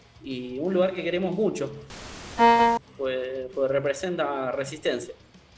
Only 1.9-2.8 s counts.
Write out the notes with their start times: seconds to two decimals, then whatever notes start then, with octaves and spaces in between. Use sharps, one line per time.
2.39 A#3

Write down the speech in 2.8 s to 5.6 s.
pues, pues representa resistencia.